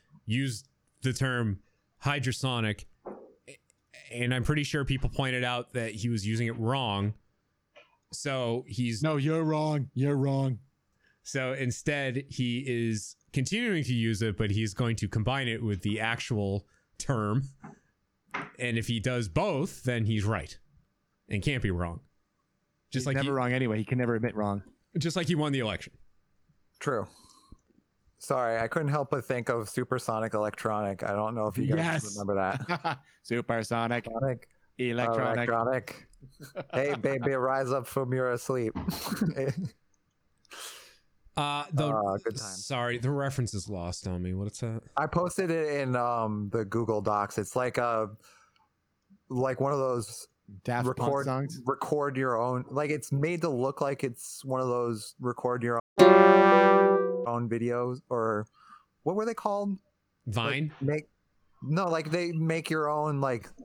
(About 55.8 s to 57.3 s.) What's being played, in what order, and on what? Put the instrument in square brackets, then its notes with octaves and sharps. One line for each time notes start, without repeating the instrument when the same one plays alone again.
[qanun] F#3 F4 [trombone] G3 [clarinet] G4 [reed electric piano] C#5
[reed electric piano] B4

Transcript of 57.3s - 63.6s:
own videos or what were they called? Vine, Make no, like they make your own like